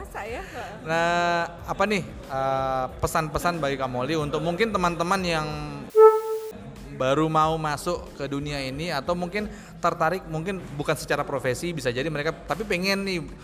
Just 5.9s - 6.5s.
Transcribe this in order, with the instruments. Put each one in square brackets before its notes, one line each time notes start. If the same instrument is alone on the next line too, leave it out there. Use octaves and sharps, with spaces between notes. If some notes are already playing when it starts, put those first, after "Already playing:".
[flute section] A4